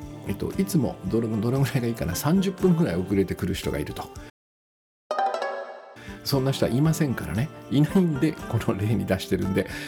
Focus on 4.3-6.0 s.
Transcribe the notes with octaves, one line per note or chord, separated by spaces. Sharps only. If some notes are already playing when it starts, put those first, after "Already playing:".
D#5
G5
B4
E5
C#5